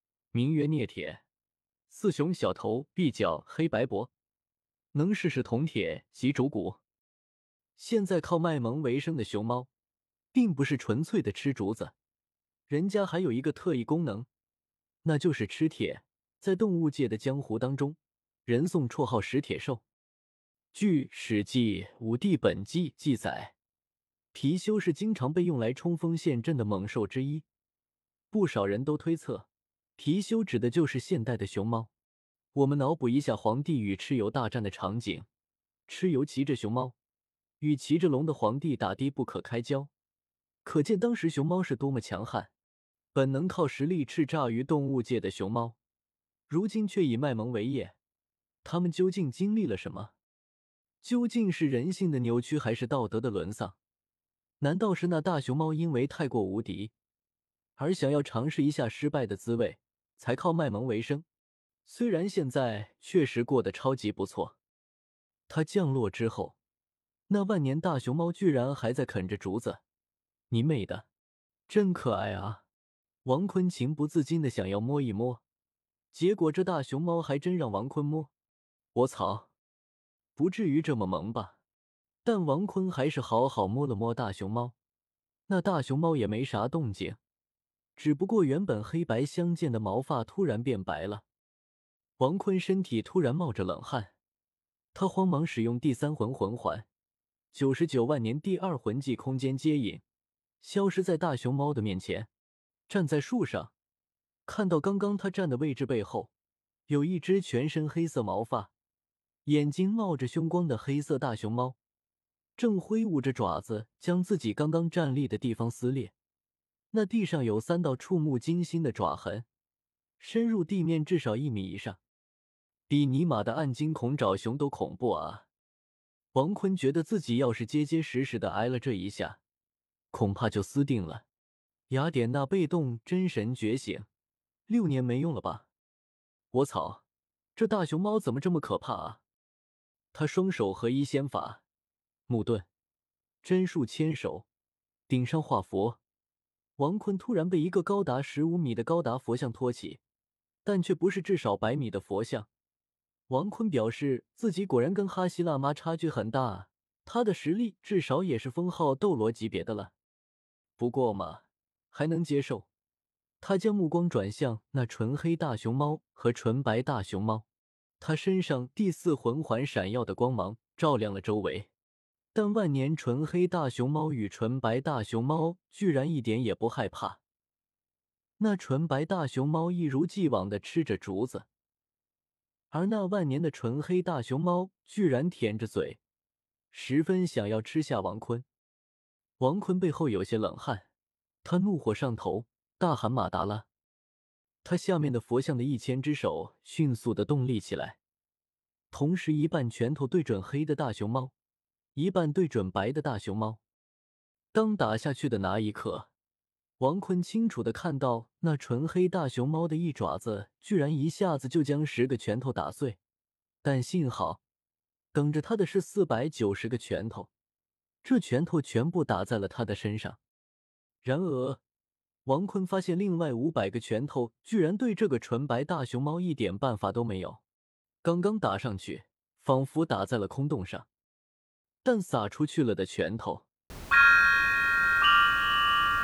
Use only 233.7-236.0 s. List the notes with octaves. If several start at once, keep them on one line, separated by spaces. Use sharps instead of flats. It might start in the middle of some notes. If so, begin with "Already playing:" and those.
C#6 F6 G6 G#6 A#6 D#7
D6 F6 F7 F#7